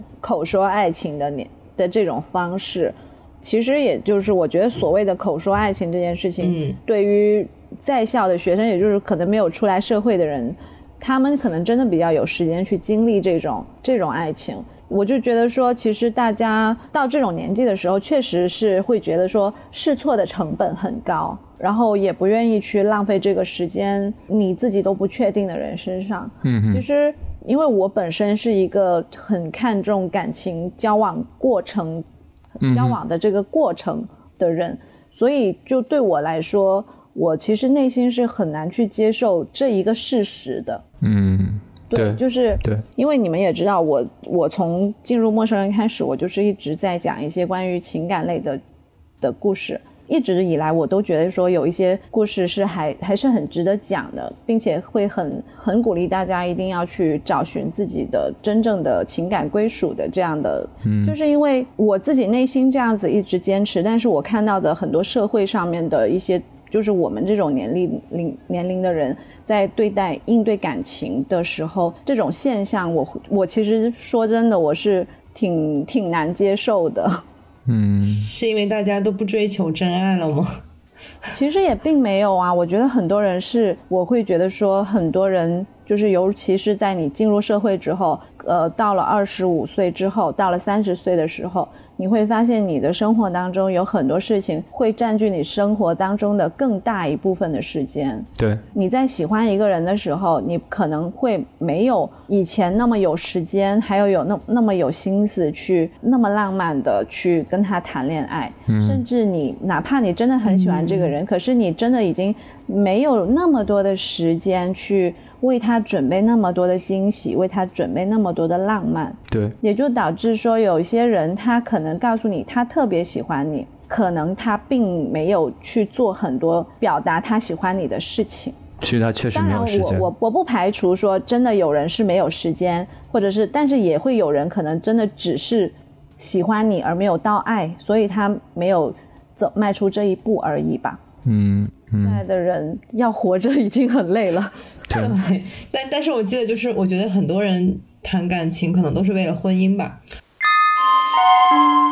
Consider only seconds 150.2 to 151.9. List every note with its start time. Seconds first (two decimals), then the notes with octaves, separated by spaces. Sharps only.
150.41 D#6 A6 C7
150.79 C6
151.14 F#5 A#5
151.51 D4